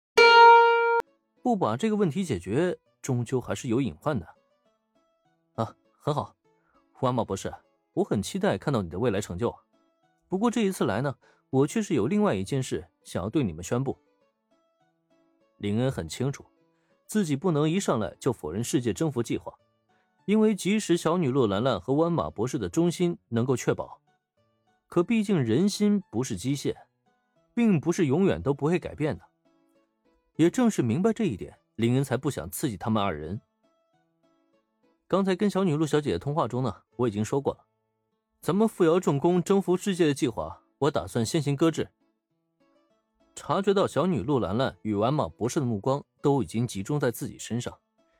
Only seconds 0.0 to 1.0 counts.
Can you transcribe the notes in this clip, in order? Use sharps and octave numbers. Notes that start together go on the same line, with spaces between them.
A#4